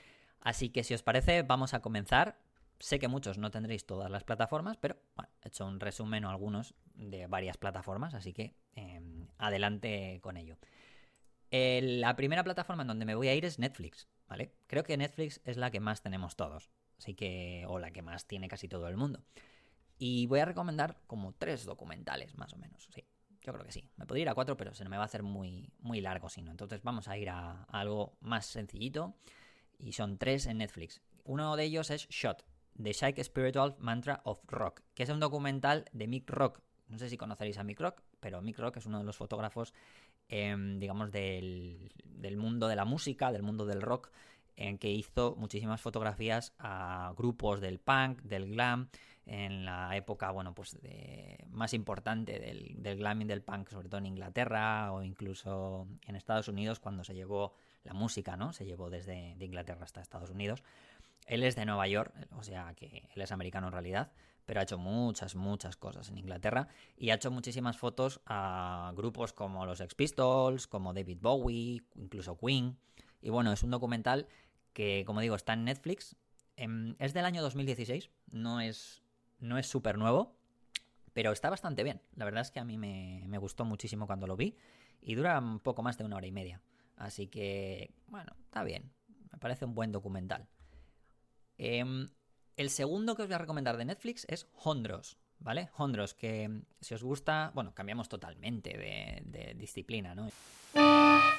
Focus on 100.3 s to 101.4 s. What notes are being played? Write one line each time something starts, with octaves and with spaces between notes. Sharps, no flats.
D4 D5 D#5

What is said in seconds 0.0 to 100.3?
Así que si os parece, vamos a comenzar. Sé que muchos no tendréis todas las plataformas, pero bueno, he hecho un resumen o algunos de varias plataformas, así que em, adelante con ello. la primera plataforma en donde me voy a ir es Netflix. ¿vale? Creo que Netflix es la que más tenemos todos, así que, o la que más tiene casi todo el mundo. Y voy a recomendar como tres documentales, más o menos, sí. Yo creo que sí. Me podría ir a cuatro, pero se me va a hacer muy, muy largo si no. Entonces vamos a ir a, algo más sencillito. Y son tres en Netflix. Uno de ellos es Shot, The Psych Spiritual Mantra of Rock, que es un documental de Mick Rock. No sé si conoceréis a Mick Rock, pero Mick Rock es uno de los fotógrafos, em, digamos, del, del mundo de la música, del mundo del rock, en que hizo muchísimas fotografías a grupos del punk, del glam, en la época, bueno, pues más importante del, del glam y del punk, sobre todo en Inglaterra o incluso en Estados Unidos, cuando se llevó la música, ¿no? Se llevó desde de Inglaterra hasta Estados Unidos. Él es de Nueva York, o sea que él es americano en realidad, pero ha hecho muchas, muchas cosas en Inglaterra y ha hecho muchísimas fotos a grupos como los Ex Pistols, como David Bowie, incluso Queen. Y bueno, es un documental que, como digo, está en Netflix. Em, es del año 2016, no es no es súper nuevo, pero está bastante bien. La verdad es que a mí me, me, gustó muchísimo cuando lo vi y dura un poco más de una hora y media. Así que, bueno, está bien. Me parece un buen documental. Eh, el segundo que os voy a recomendar de Netflix es Hondros, ¿vale? Hondros, que si os gusta, bueno, cambiamos totalmente de, disciplina, ¿no?